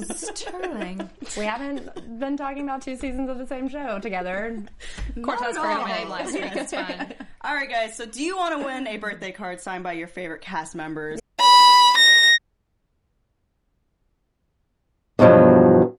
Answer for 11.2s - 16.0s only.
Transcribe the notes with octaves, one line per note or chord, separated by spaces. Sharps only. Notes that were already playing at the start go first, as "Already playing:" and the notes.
B5
A#6
E2 G2 B2 F3 F#3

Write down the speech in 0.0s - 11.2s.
Sterling. We haven't been talking about two seasons of the same show together. Cortez forgot my name last week. It's fine. All right, guys. So, do you want to win a birthday card signed by your favorite cast members,